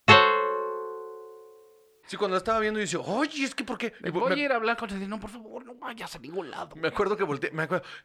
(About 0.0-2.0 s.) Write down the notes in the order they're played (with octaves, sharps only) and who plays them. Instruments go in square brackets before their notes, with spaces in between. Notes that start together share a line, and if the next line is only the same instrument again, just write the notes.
[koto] F#4 A4 C5 C#5 F#5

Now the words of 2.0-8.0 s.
Sí, cuando la estaba viendo, y dice, oye, es que porque. Me voy a ir a hablar con él. No, por favor, no vayas a ningún lado. Me acuerdo que volteé, me acuerdo,